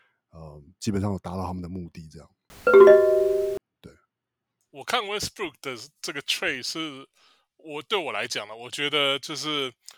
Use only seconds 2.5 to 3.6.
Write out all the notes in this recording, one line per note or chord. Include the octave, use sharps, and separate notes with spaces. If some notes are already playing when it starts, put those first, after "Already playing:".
B4
G4
F#4
D#5